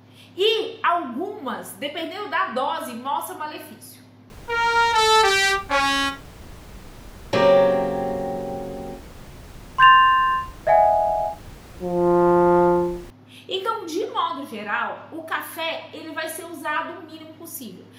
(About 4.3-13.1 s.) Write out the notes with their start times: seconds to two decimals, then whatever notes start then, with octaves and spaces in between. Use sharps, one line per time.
4.50 A#4
4.94 A4
5.24 G4
5.71 C#4
7.33 C#3 F#3 A#3 C4 G4
9.78 C6 G6 A6 F7
10.67 D#5 E5 F#5 G#5
11.83 F3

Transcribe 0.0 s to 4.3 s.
E algumas, dependendo da dose, mostra malefício.